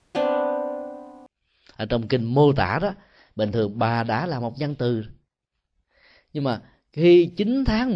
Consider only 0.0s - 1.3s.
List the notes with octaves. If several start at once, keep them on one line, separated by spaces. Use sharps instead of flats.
B3 C4 D4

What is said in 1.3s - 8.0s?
Ở trong kinh mô tả đó, bình thường bà đã là một nhân từ nhưng mà khi 9 tháng